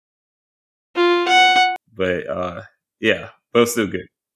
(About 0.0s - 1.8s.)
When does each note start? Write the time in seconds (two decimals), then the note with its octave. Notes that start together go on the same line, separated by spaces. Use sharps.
0.96 F4
1.28 F#5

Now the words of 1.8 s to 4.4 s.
But uh yeah, but still good.